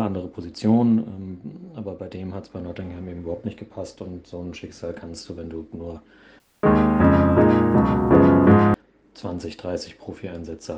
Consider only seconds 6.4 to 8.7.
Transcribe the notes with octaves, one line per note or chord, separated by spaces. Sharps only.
D#2 D#3 G#3
F2 C#3 G#3
A#2 G#3 D#4
C#2 B2 F#3
F#2 C#3 F3 G#3 B3
G#2 F3 G#3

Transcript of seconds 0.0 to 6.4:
andere Position, ähm, aber bei dem hat es bei Nottingham eben überhaupt nicht gepasst und so ein Schicksal kannst du, wenn du nur